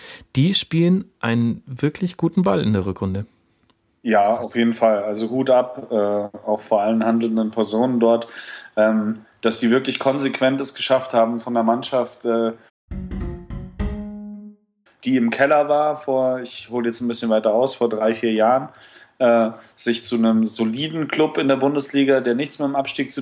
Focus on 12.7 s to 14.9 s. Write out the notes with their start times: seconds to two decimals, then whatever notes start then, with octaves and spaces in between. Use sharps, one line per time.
12.91 F#3
13.11 F#3
13.21 F3
13.50 F#3
13.79 G#3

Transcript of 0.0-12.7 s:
Die spielen einen wirklich guten Ball in der Rückrunde. Ja, auf jeden Fall. Also Hut ab, äh, auch vor allen handelnden Personen dort, ähm, dass die wirklich konsequent es geschafft haben von der Mannschaft, äh,